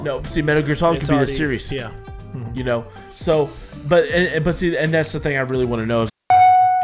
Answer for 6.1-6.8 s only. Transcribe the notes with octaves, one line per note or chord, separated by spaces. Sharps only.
F#5